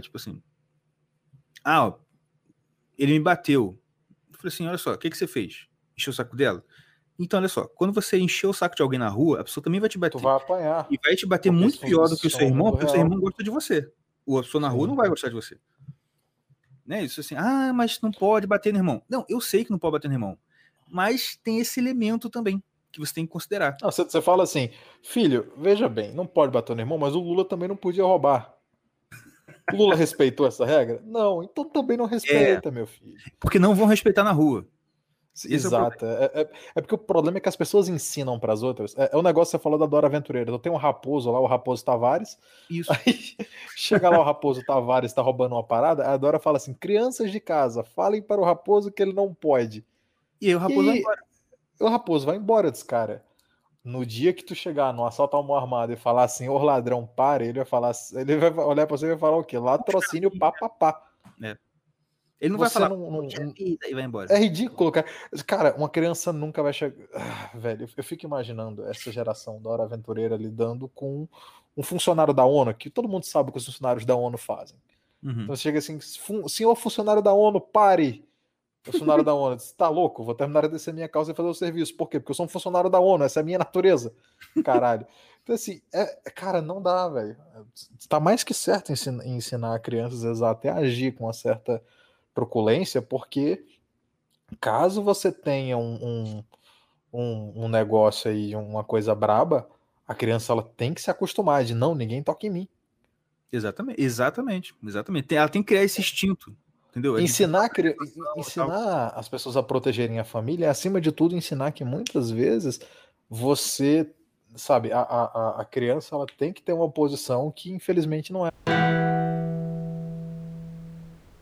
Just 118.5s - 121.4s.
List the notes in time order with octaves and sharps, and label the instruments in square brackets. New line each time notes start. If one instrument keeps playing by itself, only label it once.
[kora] E3 G4 F#5